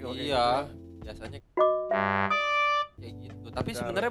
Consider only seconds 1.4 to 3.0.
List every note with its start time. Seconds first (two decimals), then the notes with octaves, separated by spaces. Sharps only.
1.57 F#4 D#5 D6
1.91 G2 E5
2.30 D5 D6 D#6